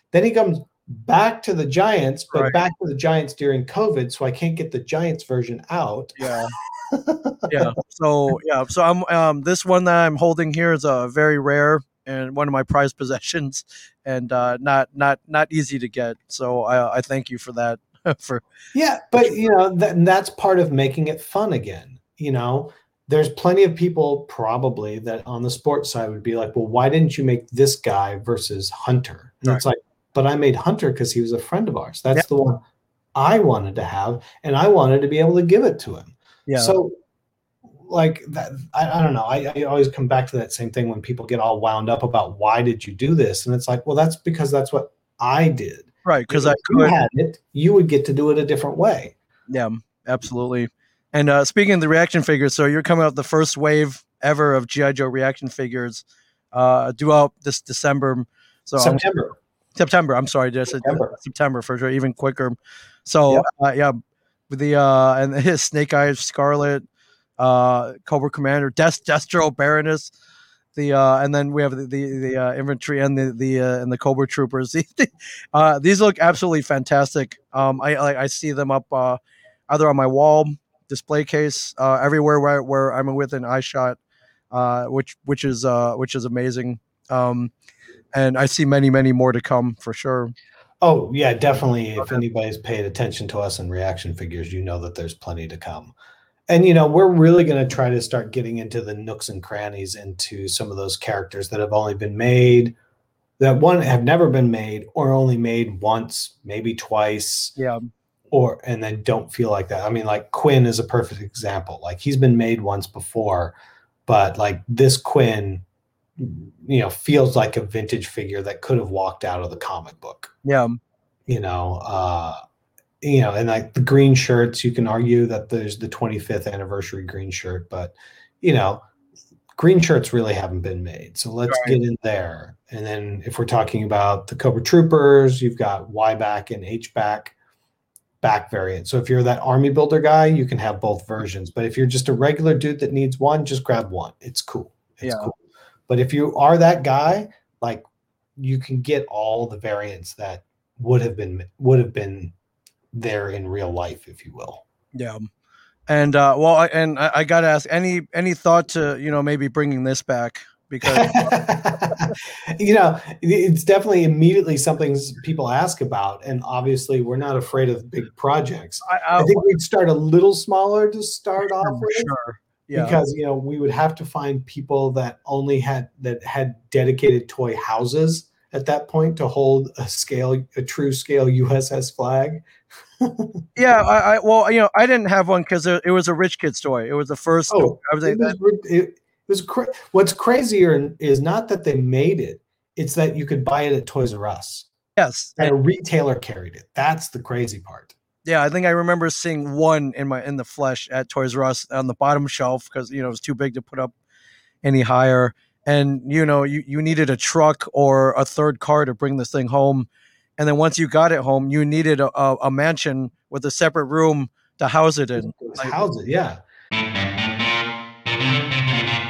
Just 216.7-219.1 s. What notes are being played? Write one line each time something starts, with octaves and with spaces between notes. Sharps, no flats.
A2
G2
A2
A#2
A#2
C3
D3
C3
C3
A#2
A#2